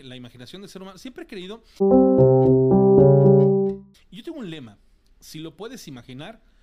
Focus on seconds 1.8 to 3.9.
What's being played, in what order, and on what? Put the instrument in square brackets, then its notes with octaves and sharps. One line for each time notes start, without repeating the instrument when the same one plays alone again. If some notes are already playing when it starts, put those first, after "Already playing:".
Already playing: [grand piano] G3
C4
C3
C3
G3
C#3
G3